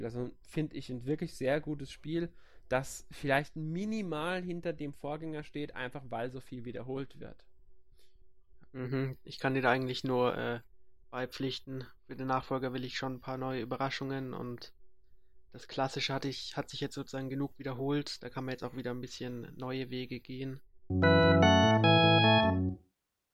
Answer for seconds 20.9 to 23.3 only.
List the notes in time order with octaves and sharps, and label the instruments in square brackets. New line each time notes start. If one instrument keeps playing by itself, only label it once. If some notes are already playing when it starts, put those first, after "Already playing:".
Already playing: [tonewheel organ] F#2
E3 B4
F#2
A3 F#5
A2
E3 G#5
A2
A3
F#2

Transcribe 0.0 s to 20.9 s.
Also finde ich ein wirklich sehr gutes Spiel, das vielleicht minimal hinter dem Vorgänger steht, einfach weil so viel wiederholt wird. Mhm. Ich kann dir da eigentlich nur äh, beipflichten. Für den Nachfolger will ich schon ein paar neue Überraschungen und das Klassische hatte ich, hat sich jetzt sozusagen genug wiederholt. Da kann man jetzt auch wieder ein bisschen neue Wege gehen.